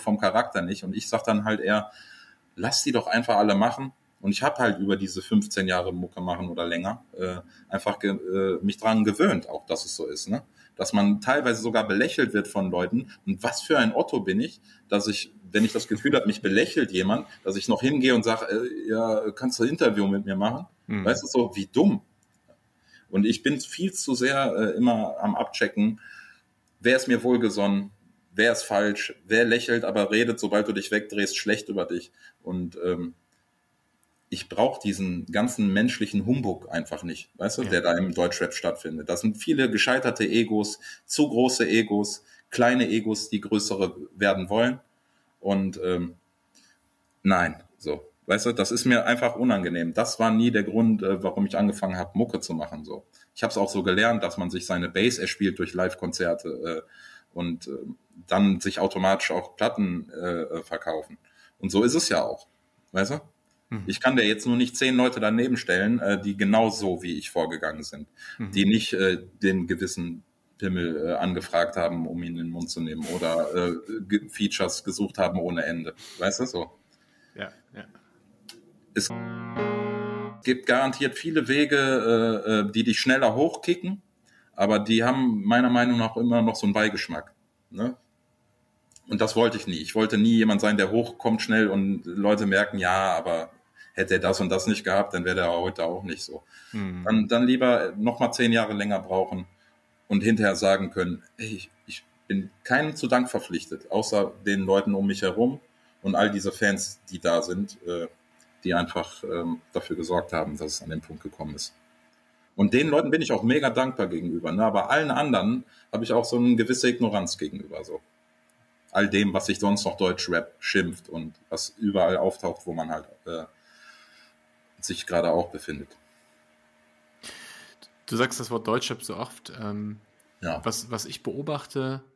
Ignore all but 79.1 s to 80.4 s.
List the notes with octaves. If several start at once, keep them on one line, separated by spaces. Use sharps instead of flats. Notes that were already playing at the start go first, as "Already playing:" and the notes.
Already playing: A#2 F#3
A#2 G#3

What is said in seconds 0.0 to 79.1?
vom Charakter nicht. Und ich sag dann halt eher, lass die doch einfach alle machen. Und ich habe halt über diese 15 Jahre Mucke machen oder länger äh, einfach äh, mich dran gewöhnt, auch dass es so ist. Ne? Dass man teilweise sogar belächelt wird von Leuten. Und was für ein Otto bin ich, dass ich, wenn ich das Gefühl habe, mich belächelt jemand, dass ich noch hingehe und sage, äh, ja, kannst du ein Interview mit mir machen? Mhm. Weißt du so, wie dumm. Und ich bin viel zu sehr äh, immer am Abchecken, wer ist mir wohlgesonnen, wer ist falsch, wer lächelt, aber redet, sobald du dich wegdrehst, schlecht über dich. Und ähm, ich brauche diesen ganzen menschlichen Humbug einfach nicht, weißt du, ja. der da im Deutschrap stattfindet. Das sind viele gescheiterte Egos, zu große Egos, kleine Egos, die größere werden wollen. Und ähm, nein, so, weißt du, das ist mir einfach unangenehm. Das war nie der Grund, äh, warum ich angefangen habe, Mucke zu machen. So, ich habe es auch so gelernt, dass man sich seine Bass erspielt durch Live-Konzerte äh, und äh, dann sich automatisch auch Platten äh, verkaufen. Und so ist es ja auch, weißt du? Mhm. Ich kann dir jetzt nur nicht zehn Leute daneben stellen, äh, die genau so wie ich vorgegangen sind, mhm. die nicht äh, den gewissen Pimmel äh, angefragt haben, um ihn in den Mund zu nehmen oder äh, Features gesucht haben ohne Ende. Weißt du so? Ja, ja. Es